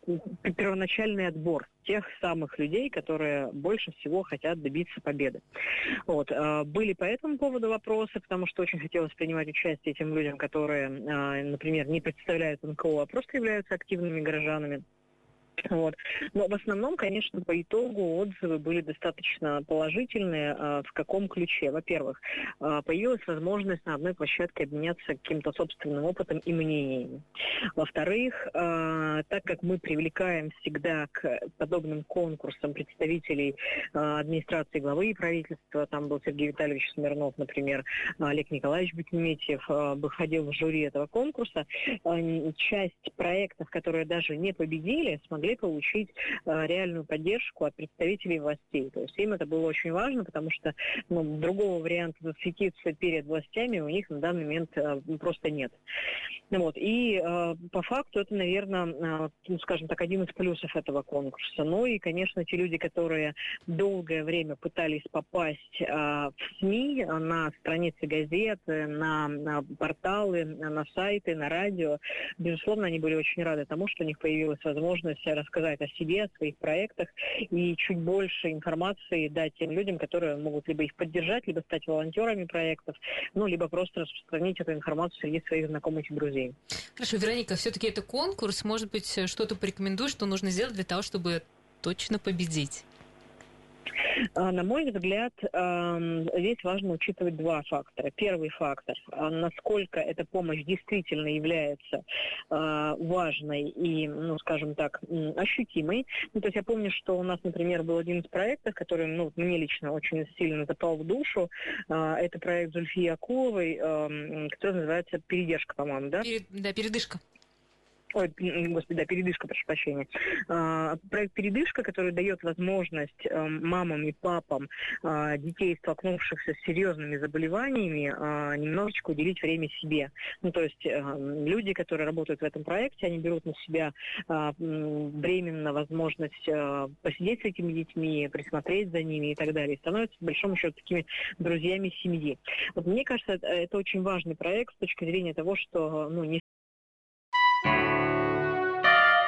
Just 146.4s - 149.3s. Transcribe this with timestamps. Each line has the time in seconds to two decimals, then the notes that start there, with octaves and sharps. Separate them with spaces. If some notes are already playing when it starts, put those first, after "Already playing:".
147.34 B5
147.65 D2 A2 F#4
148.84 D5 D#5 F5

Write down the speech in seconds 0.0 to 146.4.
первоначальный отбор тех самых людей, которые больше всего хотят добиться победы. Вот. Э, были по этому поводу вопросы, потому что очень хотелось принимать участие тем людям, которые, э, например, не представляют НКО, а просто являются активными горожанами. Вот. Но в основном, конечно, по итогу отзывы были достаточно положительные. А, в каком ключе? Во-первых, а, появилась возможность на одной площадке обменяться каким-то собственным опытом и мнениями. Во-вторых, а, так как мы привлекаем всегда к подобным конкурсам представителей администрации главы и правительства, там был Сергей Витальевич Смирнов, например, Олег Николаевич Бекметьев выходил в жюри этого конкурса, часть проектов, которые даже не победили, смогли смогли получить э, реальную поддержку от представителей властей. То есть им это было очень важно, потому что ну, другого варианта засветиться перед властями у них на данный момент э, просто нет. Вот. И э, по факту это, наверное, ну, скажем так, один из плюсов этого конкурса. Ну и, конечно, те люди, которые долгое время пытались попасть в СМИ, на страницы газет, на, на порталы, на сайты, на радио, безусловно, они были очень рады тому, что у них появилась возможность рассказать о себе, о своих проектах и чуть больше информации дать тем людям, которые могут либо их поддержать, либо стать волонтерами проектов, ну, либо просто распространить эту информацию среди своих знакомых и друзей. Хорошо, Вероника, все-таки это конкурс. Может быть, что-то порекомендуешь, что нужно сделать для того, чтобы точно победить? А, на мой взгляд, здесь важно учитывать два фактора. Первый фактор, а, насколько эта помощь действительно является а, важной и, ну, скажем так, ощутимой. Ну, то есть я помню, что у нас, например, был один из проектов, который ну, мне лично очень сильно запал в душу. Это проект Зульфии Акуловой, который называется «Передержка», по-моему, да? да, «Передышка» ой, господи, да, передышка, прошу прощения. А, проект «Передышка», который дает возможность а, мамам и папам а, детей, столкнувшихся с серьезными заболеваниями, а, немножечко уделить время себе. Ну, то есть а, люди, которые работают в этом проекте, они берут на себя временно возможность а, посидеть с этими детьми, присмотреть за ними и так далее. И становятся, по большому счету, такими друзьями семьи. Вот мне кажется, это, это очень важный проект с точки зрения того, что ну, не